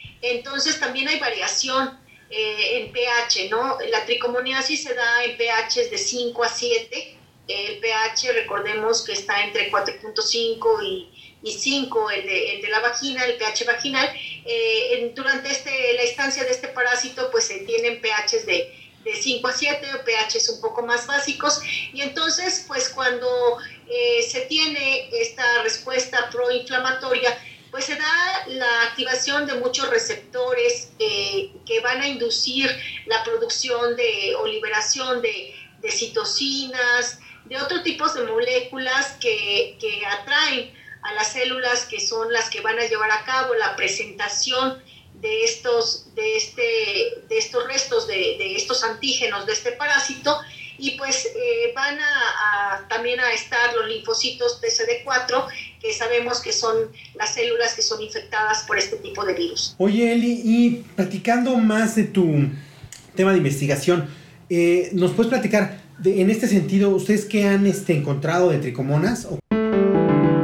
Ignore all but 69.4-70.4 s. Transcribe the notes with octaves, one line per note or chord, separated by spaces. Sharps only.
A3
G3
E3
D3
E3